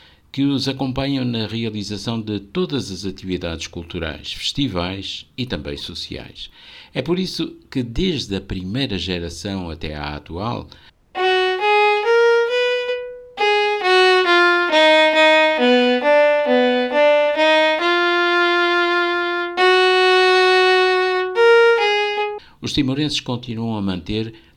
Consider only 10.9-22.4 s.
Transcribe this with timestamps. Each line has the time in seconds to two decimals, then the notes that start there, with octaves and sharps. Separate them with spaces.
11.16 F#4
11.61 G#4
12.05 A#4
12.50 B4
13.38 G#4
13.83 F#4
14.26 F4
14.71 D#4
15.15 D#4
15.60 B3
16.03 D4
16.48 B3
16.92 D4
17.37 D#4
17.81 F4
19.58 F#4
21.36 A#4
21.79 G#4